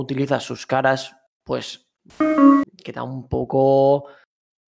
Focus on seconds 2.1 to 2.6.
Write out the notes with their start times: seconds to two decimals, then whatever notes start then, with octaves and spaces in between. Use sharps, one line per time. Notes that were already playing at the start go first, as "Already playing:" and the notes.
2.20 D#4
2.38 C#4